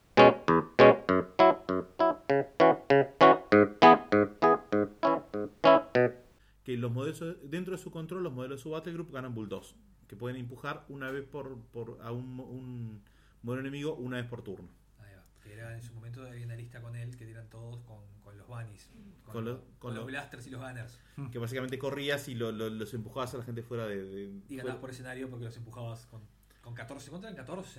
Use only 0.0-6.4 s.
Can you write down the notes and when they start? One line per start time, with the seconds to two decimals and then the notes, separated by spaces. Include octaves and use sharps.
0.17 B2 G#3 C#4
0.48 E2
0.79 B2 G#3 C#4
1.09 F#2
1.39 F#3 E4
1.69 F#2
1.99 F#3 E4
2.30 C#3
2.60 E3 C#4 F#4
2.90 C#3
3.21 E3 C#4 F#4
3.52 G#2
3.82 E3 B3 G#4
4.12 G#2
4.42 E3 B3 G#4
4.72 G#2
5.03 E3 C#4 E4
5.34 G#2
5.64 E3 C#4 E4
5.95 B2